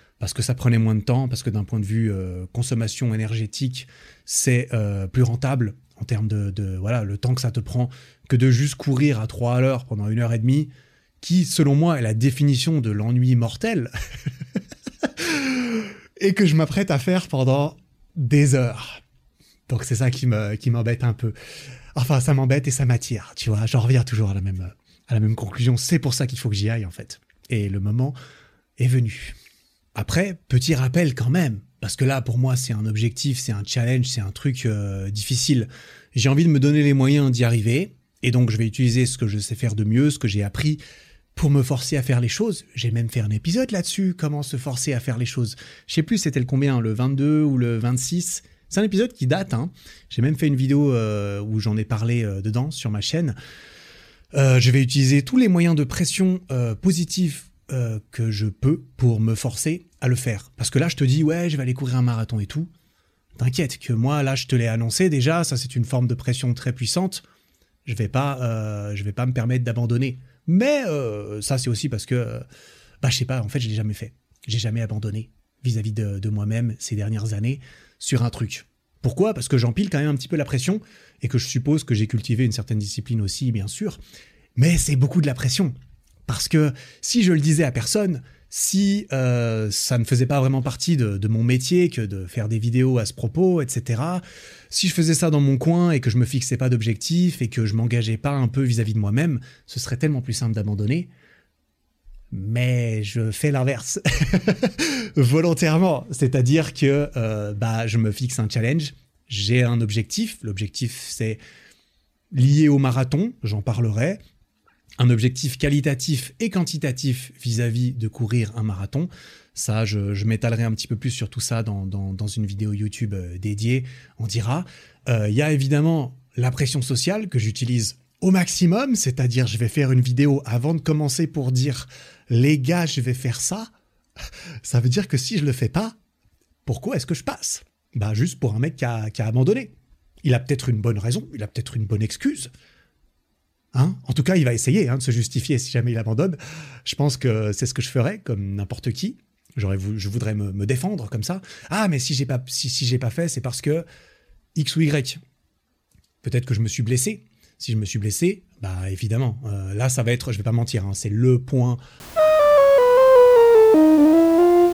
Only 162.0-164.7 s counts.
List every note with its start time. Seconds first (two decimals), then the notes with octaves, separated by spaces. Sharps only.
162.16 E5
162.19 D#5
162.39 D5
162.58 C#5
162.78 B4
162.97 C5
163.16 B4
163.36 A#4
163.55 A4
163.74 D#4
163.98 D4
164.05 D#4
164.13 E4
164.38 F4